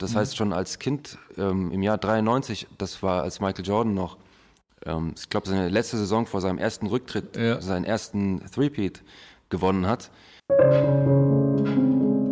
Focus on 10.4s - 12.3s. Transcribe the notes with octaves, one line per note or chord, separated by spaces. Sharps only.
C#5
C#3 C5 D5
C#3
C#3
A3
G#3
C4
G#3